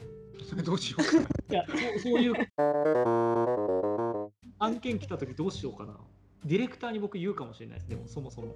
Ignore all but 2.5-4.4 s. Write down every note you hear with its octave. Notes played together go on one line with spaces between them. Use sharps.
D3
D3
D#3
B2
A#2
A#2
B2
G#2
F#2
G#2
A#2
G#2